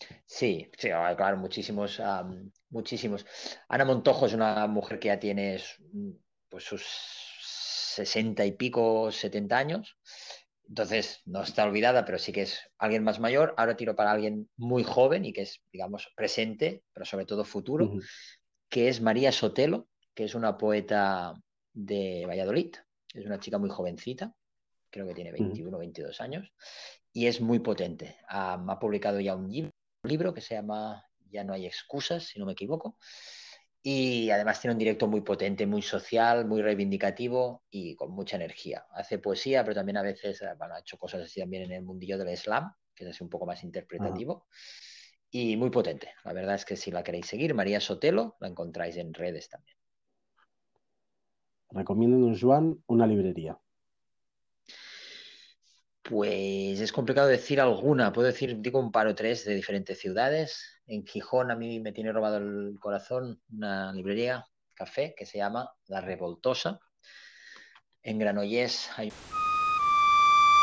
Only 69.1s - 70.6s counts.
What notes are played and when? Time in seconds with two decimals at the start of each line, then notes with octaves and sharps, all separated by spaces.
69.34 D#6
69.80 D6